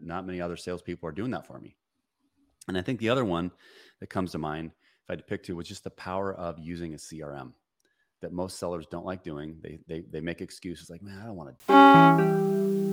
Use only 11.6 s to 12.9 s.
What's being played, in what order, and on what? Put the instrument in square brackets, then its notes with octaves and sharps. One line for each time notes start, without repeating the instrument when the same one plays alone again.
[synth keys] G3 G4 [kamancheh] C#4
[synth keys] E3 E4
G3 G4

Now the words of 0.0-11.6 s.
not many other salespeople are doing that for me. And I think the other one that comes to mind, if I had to pick two, was just the power of using a CRM that most sellers don't like doing. They they they make excuses like, man, I don't want